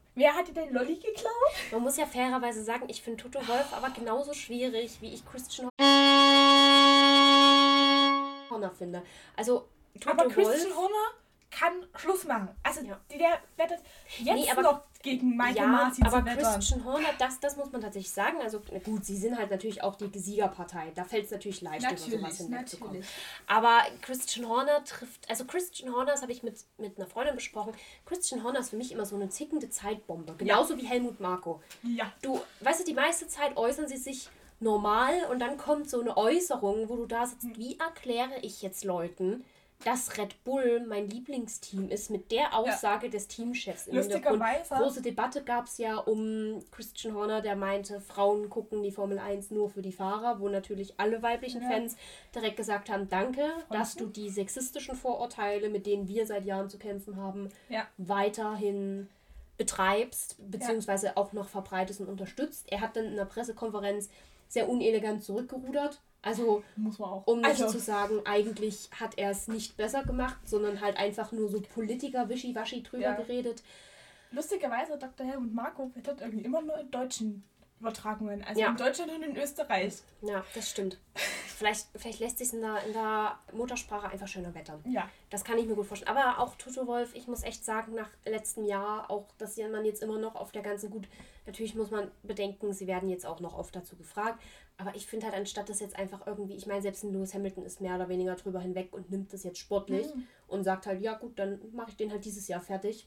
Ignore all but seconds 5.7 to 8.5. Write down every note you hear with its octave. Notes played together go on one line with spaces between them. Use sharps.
C#4 C#6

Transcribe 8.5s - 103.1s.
Horner finde. Also, Toto Aber Christian Wolf. Horner kann Schluss machen. Also Ja. der wettet jetzt Nee, aber- noch gegen Michael ja, Masi aber. Christian Horner, das, das muss man tatsächlich sagen. Also gut, sie sind halt natürlich auch die Siegerpartei. Da fällt es natürlich leicht, über sowas Natürlich, hinwegzukommen. natürlich. Aber Christian Horner trifft, also Christian Horner, das habe ich mit, mit einer Freundin besprochen. Christian Horner ist für mich immer so eine zickende Zeitbombe. Genauso wie Helmut Marko. Ja. Du, weißt du, die meiste Zeit äußern sie sich normal und dann kommt so eine Äußerung, wo du da sitzt, wie erkläre ich jetzt Leuten, dass Red Bull mein Lieblingsteam ist mit der Aussage des Teamchefs im Hintergrund. Große Debatte gab es ja um Christian Horner, der meinte, Frauen gucken die Formel 1 nur für die Fahrer, wo natürlich alle weiblichen Ja. Fans direkt gesagt haben, danke, dass du die sexistischen Vorurteile, mit denen wir seit Jahren zu kämpfen haben, Ja. weiterhin betreibst, beziehungsweise auch noch verbreitest und unterstützt. Er hat dann in der Pressekonferenz sehr unelegant zurückgerudert. Also, Muss man auch. um nicht also, zu sagen, eigentlich hat er es nicht besser gemacht, sondern halt einfach nur so Politiker-Wischiwaschi drüber Ja. geredet. Lustigerweise, Dr. Helmut Marko wettert irgendwie immer nur in deutschen Übertragungen. Also Ja. in Deutschland und in Österreich. Ja, das stimmt. vielleicht, vielleicht lässt sich in der, in der Muttersprache einfach schöner wettern. Ja. Das kann ich mir gut vorstellen. Aber auch Toto Wolf, ich muss echt sagen, nach letztem Jahr, auch, dass man jetzt immer noch auf der ganzen, gut, natürlich muss man bedenken, sie werden jetzt auch noch oft dazu gefragt. Aber ich finde halt, anstatt das jetzt einfach irgendwie, ich meine, selbst ein Lewis Hamilton ist mehr oder weniger drüber hinweg und nimmt das jetzt sportlich mhm. und sagt halt, ja gut, dann mache ich den halt dieses Jahr fertig.